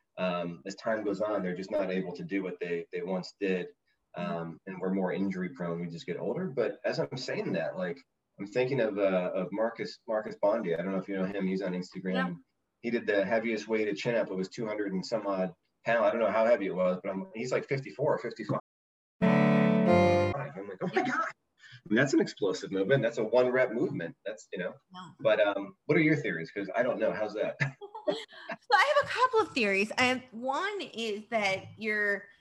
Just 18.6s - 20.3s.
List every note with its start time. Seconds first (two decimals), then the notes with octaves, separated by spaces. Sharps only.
19.22 D3 F#3 A3 B3
19.87 G2 F3 F4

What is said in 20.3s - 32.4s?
I'm like, oh my God. I mean, that's an explosive movement. That's a one rep movement. That's, you know, but um, what are your theories? Because I don't know. How's that? so I have a couple of theories. I have, one is that you're,